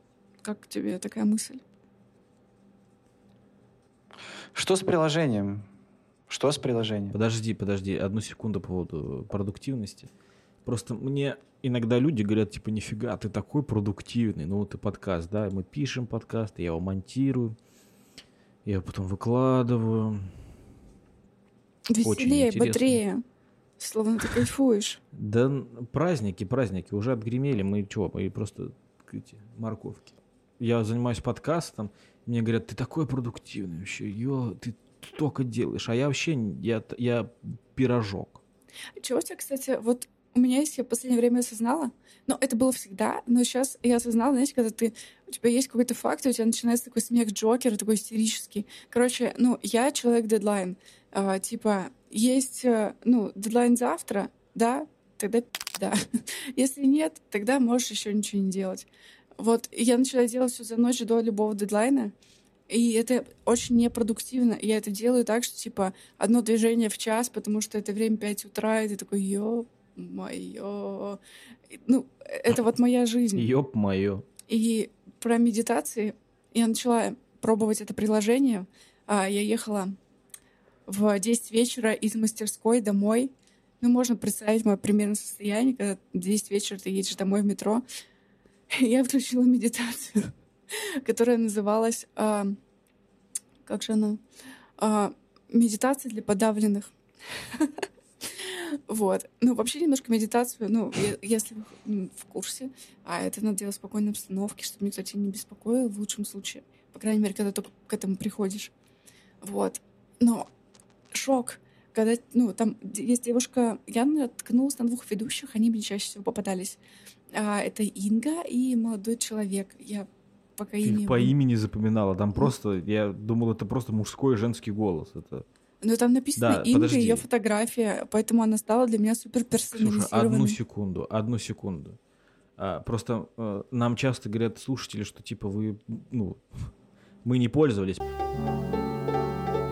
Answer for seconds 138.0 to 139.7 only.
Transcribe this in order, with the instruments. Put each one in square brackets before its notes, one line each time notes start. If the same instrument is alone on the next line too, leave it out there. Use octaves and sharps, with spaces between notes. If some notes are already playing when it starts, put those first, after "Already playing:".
Already playing: [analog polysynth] C#2 [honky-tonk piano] G4
[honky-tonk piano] G4
[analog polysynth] C#3 F#3 A3
[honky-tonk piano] G4
[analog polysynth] C#2 [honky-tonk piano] A4
[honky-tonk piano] A4
[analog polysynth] C#3 F#3 A3 [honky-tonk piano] G4
[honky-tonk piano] G4
A4